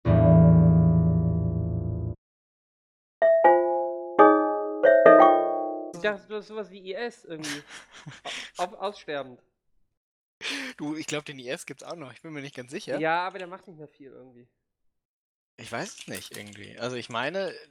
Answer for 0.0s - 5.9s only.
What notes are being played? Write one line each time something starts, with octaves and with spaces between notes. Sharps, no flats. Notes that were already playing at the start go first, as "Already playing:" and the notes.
A#1 E2 A2 E3 G3
E5
F4 C5 G#5
D#4 G#4 C#5 D#5 G#5 D#6
C5 C#5 E5
D#4 A4 A#4 C#5 D#5 E5
F4 G5 C#6